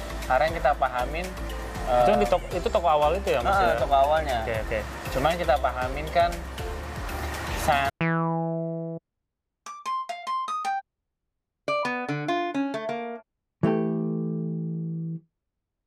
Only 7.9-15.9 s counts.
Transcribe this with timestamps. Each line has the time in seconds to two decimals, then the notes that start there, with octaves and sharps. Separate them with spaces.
8.01 E3
9.66 D6
9.86 C6
10.09 F5
10.27 C6
10.48 D#6
10.65 G5
11.68 D5
11.85 B3
12.08 D3
12.28 F4
12.54 C#4
12.74 A3
12.89 A#3
13.63 E3 A3 G4 A4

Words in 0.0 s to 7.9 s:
karena yang kita pahamin uh, itu di toko, itu toko awal itu ya Mas ya? toko awalnya Oke, oke. Cuman kita pahamin kan saya